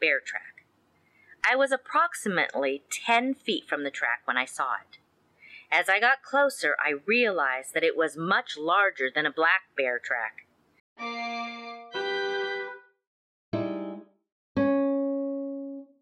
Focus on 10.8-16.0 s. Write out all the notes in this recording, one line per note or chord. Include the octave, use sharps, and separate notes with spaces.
A#3 D6 C7
G4 B4 G6 B6
G3 G#3 D#4 E4
C#4